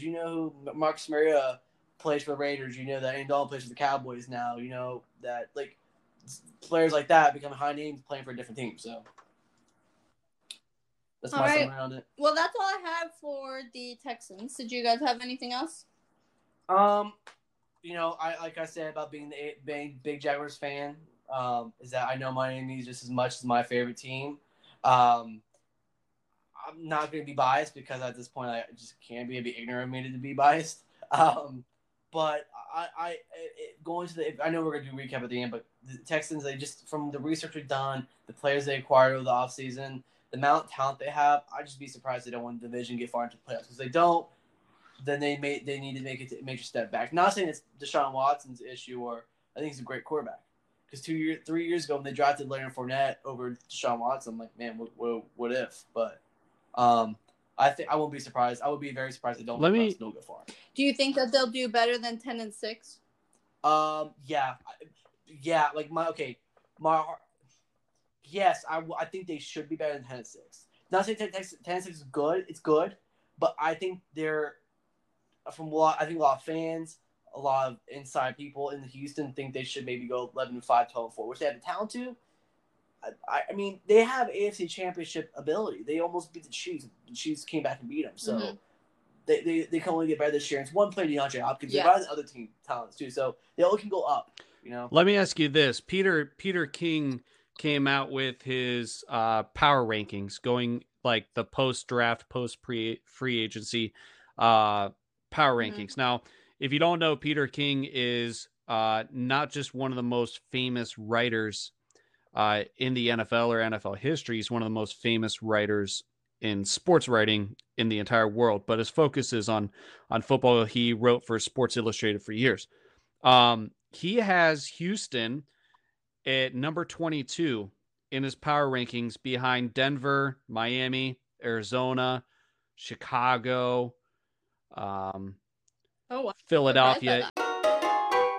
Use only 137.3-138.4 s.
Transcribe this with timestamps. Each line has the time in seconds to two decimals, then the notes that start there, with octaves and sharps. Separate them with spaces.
137.37 F#4 A#4
137.63 G#3 C#4 D#5
137.82 F4 F#4 G#4
138.11 G4 B4 G5 C#6